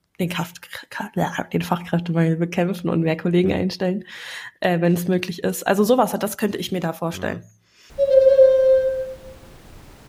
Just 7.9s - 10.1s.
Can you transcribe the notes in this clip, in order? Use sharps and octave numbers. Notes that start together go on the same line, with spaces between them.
C#5
C5
C5
C#5
C5